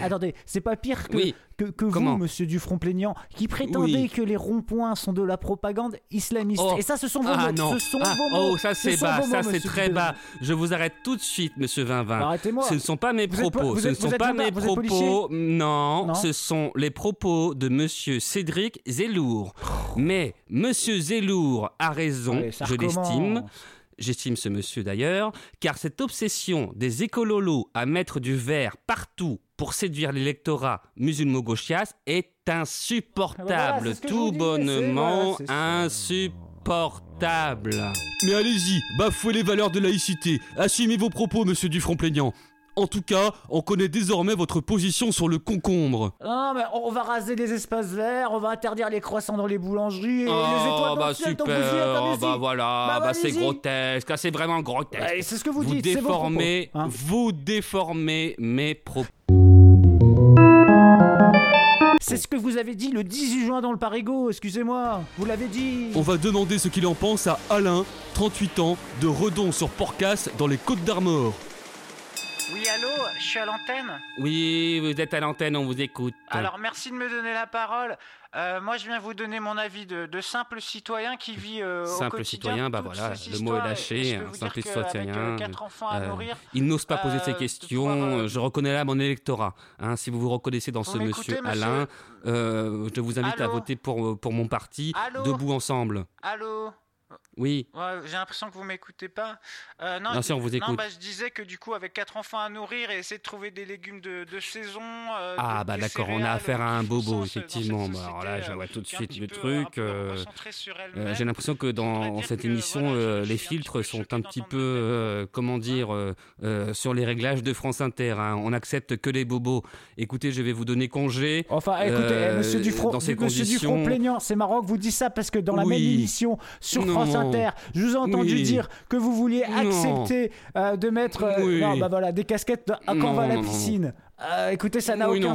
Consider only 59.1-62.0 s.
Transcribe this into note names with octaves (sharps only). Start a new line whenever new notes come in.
F#2
F2
A#2
B2
E4
G#3
F3
G#3
D5
A5
D#4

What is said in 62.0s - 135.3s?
C'est ce que vous avez dit le 18 juin dans le Parigo, excusez-moi. Vous l'avez dit. On va demander ce qu'il en pense à Alain, 38 ans, de Redon sur Porcasse dans les Côtes d'Armor. Oui, allô, je suis à l'antenne. Oui, vous êtes à l'antenne, on vous écoute. Alors, merci de me donner la parole. Euh, moi, je viens vous donner mon avis de, de simple citoyen qui vit euh, au Simple quotidien citoyen, bah voilà, le mot est lâché, un vous simple citoyen. euh, quatre enfants à nourrir, il n'ose pas poser ses questions, pouvoir, je reconnais là mon électorat. Hein, si vous vous reconnaissez dans Vous ce monsieur Alain, je vous invite à voter pour, pour mon parti, Allô Debout Ensemble. Allô Oui, Ouais, j'ai l'impression que vous m'écoutez pas. Euh, non, Bien sûr, on vous Non, écoute. bah, je disais que du coup, avec quatre enfants à nourrir et essayer de trouver des légumes de, de saison. euh, Ah de- bah d'accord, on a affaire à un bobo, effectivement. Bah, alors là, je euh, vois tout de suite le truc. euh, euh. J'ai l'impression que dans dire cette que, émission, voilà, je- euh, je les filtres sont un petit peu, euh, comment dire, euh, euh, sur les réglages de France Inter. hein. On accepte que les bobos. Écoutez, je vais vous donner congé. Enfin, écoutez, Euh, eh, monsieur Dufront, dans ces monsieur conditions- Dufront plaignant, c'est marrant que vous dites ça parce que dans la même émission sur Non. France Inter, je vous ai entendu Oui. dire que vous vouliez Non. accepter euh, de mettre euh, Oui. non, bah voilà, des casquettes à quand on va à la Non, non, non. piscine? Euh, écoutez, ça n'a Oui, aucun non.